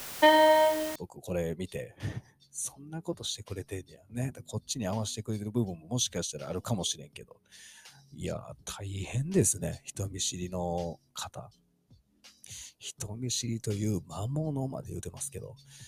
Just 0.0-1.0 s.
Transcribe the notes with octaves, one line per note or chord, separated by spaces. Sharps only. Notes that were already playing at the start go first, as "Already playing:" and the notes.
D#4